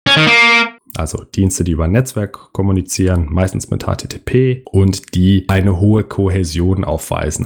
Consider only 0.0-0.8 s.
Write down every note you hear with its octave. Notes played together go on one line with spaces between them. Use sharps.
C#4
D#3
A#3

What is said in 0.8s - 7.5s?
Also Dienste, die über ein Netzwerk kommunizieren, meistens mit HTTP und die eine hohe Kohäsion aufweisen.